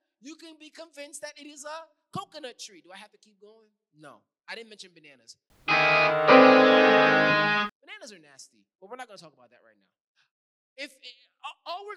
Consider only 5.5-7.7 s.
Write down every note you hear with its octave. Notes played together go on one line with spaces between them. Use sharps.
D3 D#3 E4 G#4
G#3 C4 G#4 A4 B4 D5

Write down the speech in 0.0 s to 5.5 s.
you can be convinced that it is a coconut tree. Do I have to keep going? No. I didn't mention bananas.